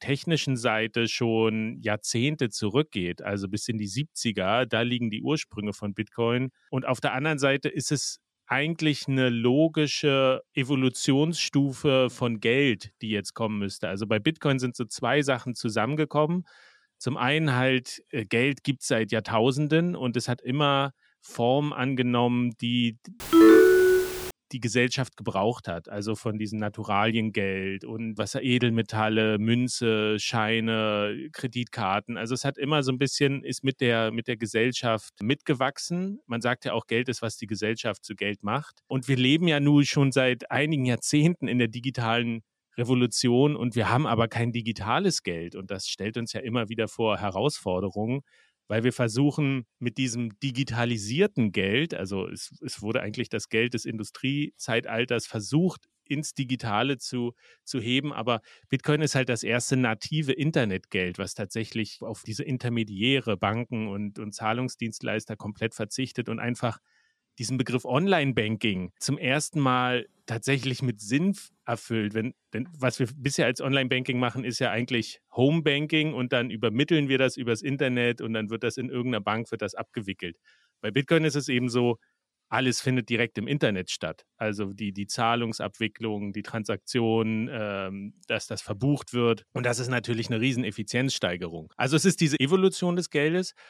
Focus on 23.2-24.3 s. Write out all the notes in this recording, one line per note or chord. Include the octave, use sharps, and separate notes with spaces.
E4
A4
F#4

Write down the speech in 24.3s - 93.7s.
die Gesellschaft gebraucht hat. Also von diesen Naturaliengeld und Wasseredelmetalle, Münze, Scheine, Kreditkarten. Also es hat immer so ein bisschen, ist mit der, mit der Gesellschaft mitgewachsen. Man sagt ja auch, Geld ist, was die Gesellschaft zu Geld macht. Und wir leben ja nun schon seit einigen Jahrzehnten in der digitalen Revolution und wir haben aber kein digitales Geld. Und das stellt uns ja immer wieder vor Herausforderungen weil wir versuchen mit diesem digitalisierten Geld, also es, es wurde eigentlich das Geld des Industriezeitalters versucht, ins Digitale zu, zu heben. Aber Bitcoin ist halt das erste native Internetgeld, was tatsächlich auf diese Intermediäre, Banken und, und Zahlungsdienstleister komplett verzichtet und einfach diesen Begriff Online-Banking zum ersten Mal tatsächlich mit Sinn erfüllt. Wenn, denn was wir bisher als Online-Banking machen, ist ja eigentlich Home-Banking und dann übermitteln wir das übers Internet und dann wird das in irgendeiner Bank, wird das abgewickelt. Bei Bitcoin ist es eben so, alles findet direkt im Internet statt. Also die, die Zahlungsabwicklung, die Transaktion, ähm, dass das verbucht wird. Und das ist natürlich eine riesen Effizienzsteigerung. Also es ist diese Evolution des Geldes.